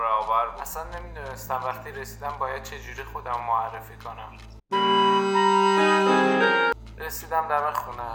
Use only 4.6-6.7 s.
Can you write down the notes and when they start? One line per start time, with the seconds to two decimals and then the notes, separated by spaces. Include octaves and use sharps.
4.72 C#3 G3 A#3 B5
5.34 A#5 B5
5.77 D#4 D#5 G#5 A#5
6.06 D#3 E3 C4 G#4 G#5
6.41 F3 C#4 A#4 G6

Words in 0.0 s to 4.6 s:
آور بود. اصلا نمی‌دونستم وقتی رسیدم باید چجوری خودم معرفی کنم.